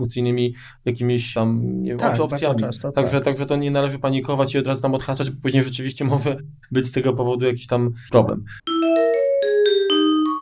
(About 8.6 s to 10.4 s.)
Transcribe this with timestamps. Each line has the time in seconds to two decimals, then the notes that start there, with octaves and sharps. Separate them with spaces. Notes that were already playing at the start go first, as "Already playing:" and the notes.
8.67 E4
8.82 E5
8.96 A#4
9.14 C#5
9.42 G#4
9.66 G4
9.90 D#4
10.26 C#6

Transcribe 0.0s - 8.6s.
funkcyjnymi jakimiś tam nie wiem, tak, opcjami. Często, także, tak. także to nie należy panikować i od razu tam odhaczać, bo później rzeczywiście może być z tego powodu jakiś tam problem.